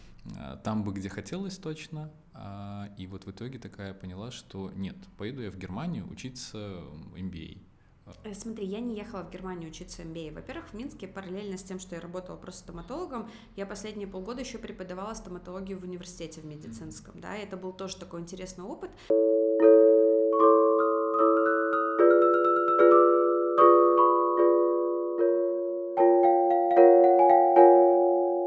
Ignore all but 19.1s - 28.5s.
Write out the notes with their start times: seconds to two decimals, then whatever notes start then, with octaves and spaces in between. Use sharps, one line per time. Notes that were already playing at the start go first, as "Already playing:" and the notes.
Already playing: E4 A4 C#5
19.60 E4 A4 C#5
20.33 C#6
20.39 E4 A4 C#5 C6 D6
20.79 D#6 F6
21.14 D#6
21.19 E4 A4 C#5 D6 E6
21.37 F6
21.46 E6 F#6
21.73 D#6 F6
21.99 F4 G#4 B4 D5 E6
22.11 F6
22.22 E6
22.34 F6
22.45 E6
22.56 F6
22.68 E6
22.79 F4 G#4 B4 D5 F6
22.91 D6 E6
23.58 F4 G#4 B4 D5 C#6 D#6
23.98 B5 C#6
24.37 F4 G#4 B4 D5
25.18 F4 A#4 C#5
25.97 F4 A#4 C#5 G5 A5
26.23 F5 G5
26.51 F5
26.71 F5
26.77 F4 A#4 C#5 F#5
27.04 F#5
27.19 G#5
27.30 F5 G5
27.56 F4 A#4 C#5 F#5 G#5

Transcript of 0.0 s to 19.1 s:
а, там бы, где хотелось точно, а, и вот в итоге такая поняла, что нет, поеду я в Германию учиться MBA. Э, смотри, я не ехала в Германию учиться MBA. Во-первых, в Минске параллельно с тем, что я работала просто стоматологом, я последние полгода еще преподавала стоматологию в университете в медицинском, да, и это был тоже такой интересный опыт,